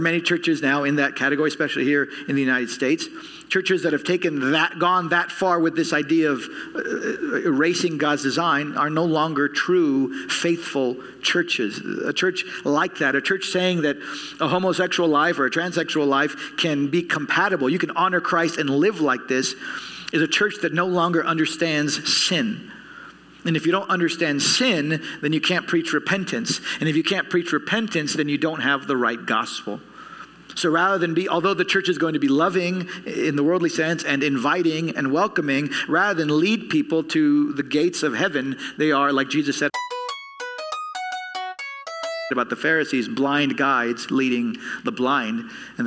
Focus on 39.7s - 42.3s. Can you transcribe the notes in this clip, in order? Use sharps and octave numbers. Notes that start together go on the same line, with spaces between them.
B5
B4
C#6
B4
D#5
D#6
F#5
F#5
F#4
C#5
E5
E5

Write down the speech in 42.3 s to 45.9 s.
about the Pharisees, blind guides leading the blind, and